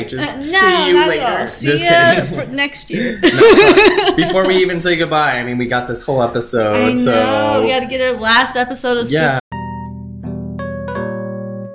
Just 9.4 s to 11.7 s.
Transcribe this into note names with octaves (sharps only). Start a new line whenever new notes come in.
E2 B2 G3 A#5
E2 B2 G3
C#5
B4
A#2 G3 C#5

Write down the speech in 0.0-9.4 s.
Just Uh, no see you later. see Just ya kidding. next year Before we even say goodbye, I mean, we got this whole episode. I know so we got to get our last episode of yeah.